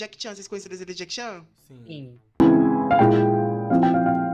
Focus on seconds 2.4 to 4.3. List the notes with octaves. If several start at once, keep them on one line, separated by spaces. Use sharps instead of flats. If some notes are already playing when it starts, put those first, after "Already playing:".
Already playing: C#3 E3 G#3 C4 E4 G#5
F5
A#2 G#3 E4 G5
F3 C4 E4 F5
G5
F5
F5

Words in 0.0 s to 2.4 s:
Jack Chan, vocês conhecem o desenho de Jack Chan? Sim. Sim.